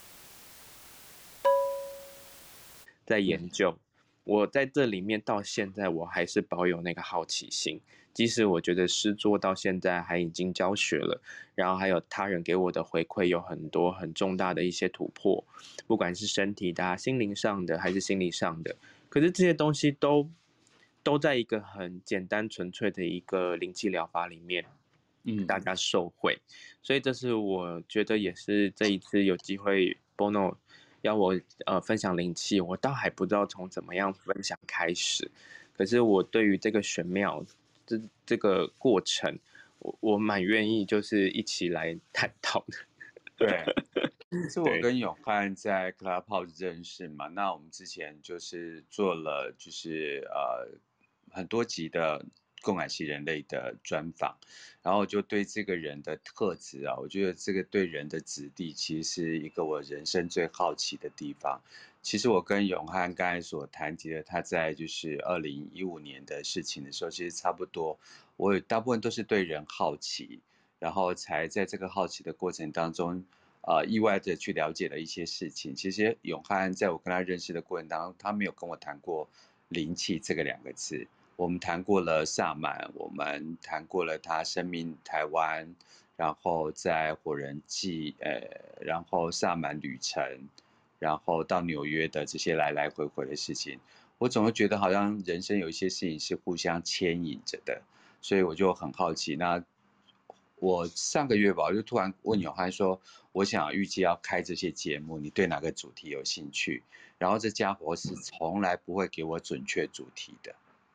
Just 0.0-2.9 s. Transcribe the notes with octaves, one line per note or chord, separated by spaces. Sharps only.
C#5 B5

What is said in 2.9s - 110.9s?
在研究。嗯我在这里面到现在，我还是保有那个好奇心。即使我觉得诗作到现在还已经教学了，然后还有他人给我的回馈有很多很重大的一些突破，不管是身体的、心灵上的还是心理上的，可是这些东西都都在一个很简单纯粹的一个灵气疗法里面，嗯，大家受惠。所以这是我觉得也是这一次有机会 Bono。要我呃分享灵气，我倒还不知道从怎么样分享开始。可是我对于这个玄妙这这个过程，我我蛮愿意就是一起来探讨的。对，是我跟永汉在 Clubhouse 认识嘛？那我们之前就是做了就是呃很多集的。共感系人类的专访，然后就对这个人的特质啊，我觉得这个对人的质地，其实是一个我人生最好奇的地方。其实我跟永汉刚才所谈及的，他在就是二零一五年的事情的时候，其实差不多。我大部分都是对人好奇，然后才在这个好奇的过程当中，呃，意外的去了解了一些事情。其实永汉在我跟他认识的过程当中，他没有跟我谈过灵气这个两个字。我们谈过了萨满，我们谈过了他生命台湾，然后在火人祭，呃，然后萨满旅程，然后到纽约的这些来来回回的事情，我总会觉得好像人生有一些事情是互相牵引着的，所以我就很好奇。那我上个月吧，我就突然问永汉说：“我想预计要开这些节目，你对哪个主题有兴趣？”然后这家伙是从来不会给我准确主题的。